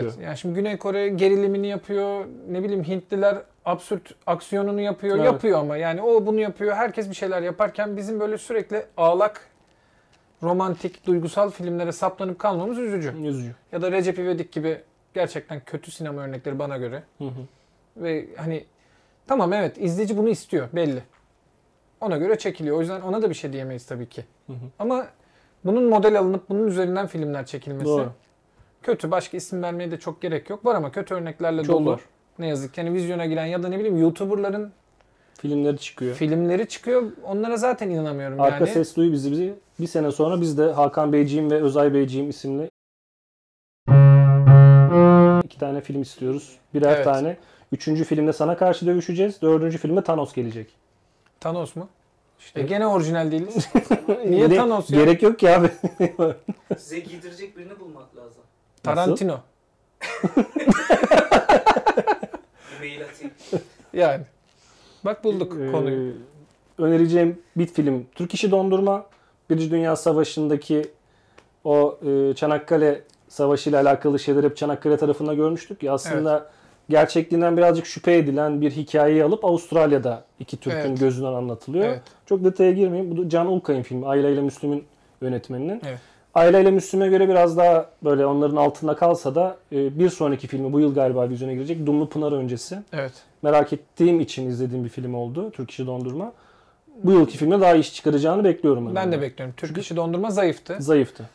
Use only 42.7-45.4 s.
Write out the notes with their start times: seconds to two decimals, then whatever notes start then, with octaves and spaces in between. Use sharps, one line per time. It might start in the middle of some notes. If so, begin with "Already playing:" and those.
43.88 C#3
44.46 C#3
44.92 F3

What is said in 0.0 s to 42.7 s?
Evet yani şimdi Güney Kore gerilimini yapıyor. Ne bileyim Hintliler absürt aksiyonunu yapıyor. Evet. Yapıyor ama yani o bunu yapıyor. Herkes bir şeyler yaparken bizim böyle sürekli ağlak romantik, duygusal filmlere saplanıp kalmamız üzücü. Üzücü. Ya da Recep İvedik gibi gerçekten kötü sinema örnekleri bana göre. Hı hı. Ve hani tamam evet izleyici bunu istiyor belli. Ona göre çekiliyor. O yüzden ona da bir şey diyemeyiz tabii ki. Hı hı. Ama bunun model alınıp bunun üzerinden filmler çekilmesi Doğru. kötü. Başka isim vermeye de çok gerek yok. Var ama kötü örneklerle Çok dolu. var. Ne yazık ki. Yani vizyona giren ya da ne bileyim YouTuber'ların Filmleri çıkıyor. filmleri çıkıyor. Onlara zaten inanamıyorum Arka yani. Ses Duy bizi bizi bir sene sonra biz de Hakan Beyciğim ve Özay Beyciğim isimli